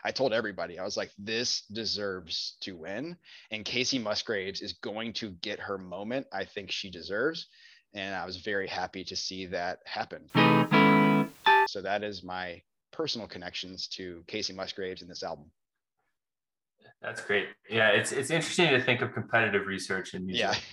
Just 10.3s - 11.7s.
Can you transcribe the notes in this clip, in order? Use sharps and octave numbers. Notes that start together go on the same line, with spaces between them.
C3 E3 A3 D#4 G#4 B4
D#3 G#3 B3 C#4 E4 A4
G4 G#5 A5